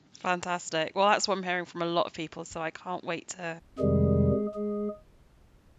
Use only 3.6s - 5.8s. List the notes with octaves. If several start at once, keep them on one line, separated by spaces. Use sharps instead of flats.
F2 C3 D#3 G3 G#3 G#4
G#3 G#4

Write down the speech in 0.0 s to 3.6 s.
Fantastic. Well, that's what I'm hearing from a lot of people, so I can't wait to,